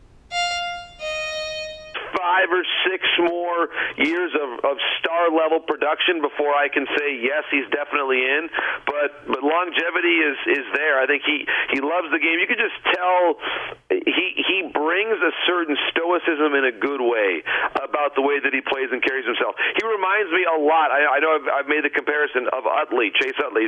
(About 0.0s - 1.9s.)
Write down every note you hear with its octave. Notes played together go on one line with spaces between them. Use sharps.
F5
D#5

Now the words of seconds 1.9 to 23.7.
five or six more years of, of star level production before I can say yes, he's definitely in. But but longevity is is there. I think he he loves the game. You can just tell he he brings a certain stoicism in a good way about the way that he plays and carries himself. He reminds me a lot. I, I know I've, I've made the comparison of Utley, Chase Utley.